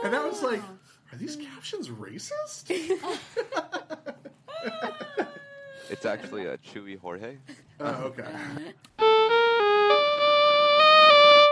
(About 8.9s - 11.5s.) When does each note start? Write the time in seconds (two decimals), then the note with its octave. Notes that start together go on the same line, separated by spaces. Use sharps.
9.00 A4
9.30 A#4
9.60 G#4
9.90 D5
10.20 D5
10.80 D#5
11.10 D5